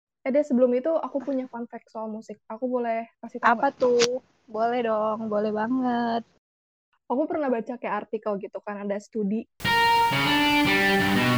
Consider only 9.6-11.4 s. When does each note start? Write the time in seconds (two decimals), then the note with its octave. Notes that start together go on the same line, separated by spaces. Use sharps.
9.65 A#4
10.12 C#3
10.26 D4
10.66 G3
11.00 G2
11.15 B2